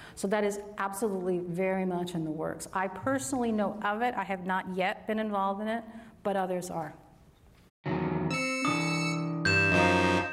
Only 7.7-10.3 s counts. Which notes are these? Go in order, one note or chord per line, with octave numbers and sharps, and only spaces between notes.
E2 D#3 F#3
C4 E6 C#7
E3 D4 D#6
G2 G6 E7
F#2 F3 D#4 D#5 F5